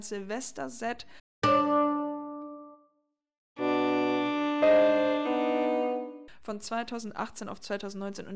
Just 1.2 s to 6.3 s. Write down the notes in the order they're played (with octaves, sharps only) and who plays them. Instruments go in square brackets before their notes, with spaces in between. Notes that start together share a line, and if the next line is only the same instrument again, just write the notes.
[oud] D4
[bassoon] B2 [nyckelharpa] D4
[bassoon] G#2 [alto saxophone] C5 [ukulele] D#5
[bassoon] B3 [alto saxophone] D#4